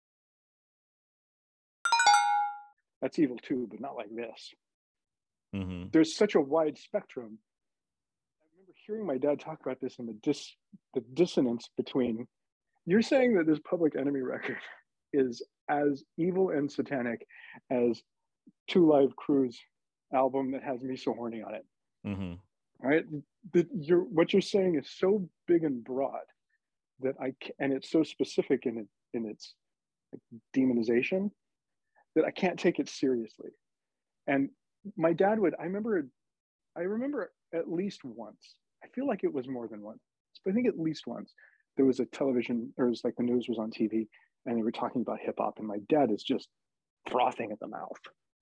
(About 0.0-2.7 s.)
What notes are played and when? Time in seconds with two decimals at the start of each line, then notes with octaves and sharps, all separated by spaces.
1.85 F6
1.92 A#5
1.99 F#6
2.07 G#5
2.14 F6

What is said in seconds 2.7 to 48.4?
that's evil too but not like this. Mm-hmm. there's such a wide spectrum. I remember hearing my dad talk about this and the dis the dissonance between you're saying that this public enemy record is as evil and satanic as Two Live Crew's album that has me so horny on it. Mm-hmm. Right? You're, what you're saying is so big and broad that I and it's so specific in it, in its demonization that I can't take it seriously. And my dad would. I remember. I remember at least once. I feel like it was more than once, but I think at least once there was a television, or it was like the news was on TV, and they were talking about hip hop, and my dad is just frothing at the mouth.